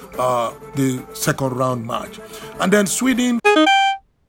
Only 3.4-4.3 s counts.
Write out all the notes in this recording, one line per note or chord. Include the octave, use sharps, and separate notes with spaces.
G#4
D#4
G5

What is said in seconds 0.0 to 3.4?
uh, the second round match, and then Sweden.